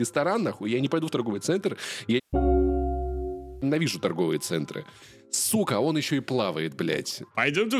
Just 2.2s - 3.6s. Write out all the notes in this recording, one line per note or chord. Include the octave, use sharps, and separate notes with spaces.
C2 C#4 F#4 F5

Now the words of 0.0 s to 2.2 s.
ресторан, нахуй. Я не пойду в торговый центр. Я